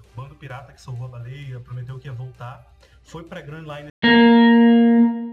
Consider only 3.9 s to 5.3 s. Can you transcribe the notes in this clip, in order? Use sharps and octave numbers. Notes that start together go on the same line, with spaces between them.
A#3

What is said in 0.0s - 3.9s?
O bando pirata que salvou a baleia, prometeu que ia voltar, foi pra Grand Line